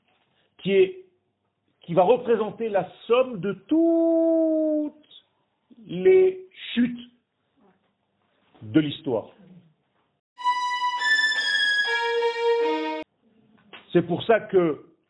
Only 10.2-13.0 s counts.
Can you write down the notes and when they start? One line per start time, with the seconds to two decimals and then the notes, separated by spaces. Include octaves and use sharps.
10.41 B5
11.00 A6
11.38 G#6
11.87 A#4
12.20 A#4
12.62 D#4